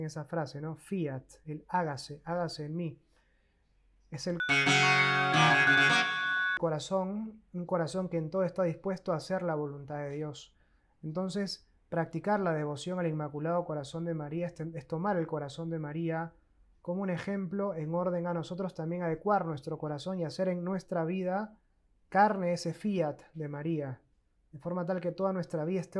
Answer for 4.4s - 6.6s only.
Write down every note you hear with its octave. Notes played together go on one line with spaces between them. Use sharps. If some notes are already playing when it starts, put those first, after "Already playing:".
Already playing: F#6
C#3 C#7
C#3 F#3 C#7
C#6
C#7
C#7
A#2 D#3 G#6
C#3 G#6
C#3 F#6
C#3
F#6
F#3 A#3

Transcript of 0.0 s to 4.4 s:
en esa frase, ¿no? Fiat, el hágase, hágase en mí. Es el